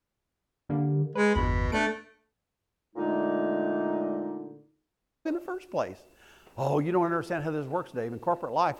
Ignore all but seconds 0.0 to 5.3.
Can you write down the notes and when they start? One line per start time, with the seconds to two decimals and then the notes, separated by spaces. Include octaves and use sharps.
0.69 D3 G3 A#3
1.15 G#3 B4
1.35 G1 E2 B2 B5
1.72 A3 D4 F#6 D7
2.96 A#2 D3 G#3 A3 D#4